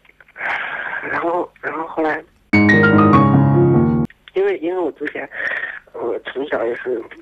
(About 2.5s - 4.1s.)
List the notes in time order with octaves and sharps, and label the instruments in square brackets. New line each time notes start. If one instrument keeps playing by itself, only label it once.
[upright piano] G#2 C#7
D#3 A#6
F6
G#2
D#6
C#3 C#6
C#3
F3
D#2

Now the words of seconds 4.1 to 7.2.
因为因为我之前，我从小也是，